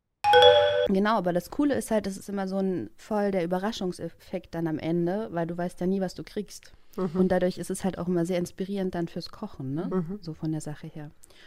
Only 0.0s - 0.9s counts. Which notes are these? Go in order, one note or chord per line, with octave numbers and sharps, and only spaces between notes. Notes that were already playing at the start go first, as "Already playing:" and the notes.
G#5
B4
D5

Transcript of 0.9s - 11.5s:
Genau, aber das Coole ist halt, das ist immer so ein voll der Überraschungseffekt dann am Ende, weil du weißt ja nie, was du kriegst. Mhm. Und dadurch ist es halt auch immer sehr inspirierend dann fürs Kochen, ne? Mhm. So von der Sache her.